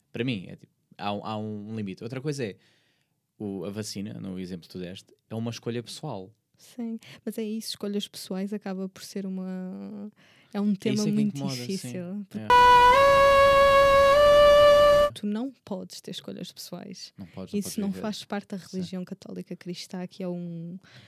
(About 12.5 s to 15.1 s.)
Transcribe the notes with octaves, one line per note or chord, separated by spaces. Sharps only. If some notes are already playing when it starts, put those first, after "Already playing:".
Already playing: B4
C#5
D5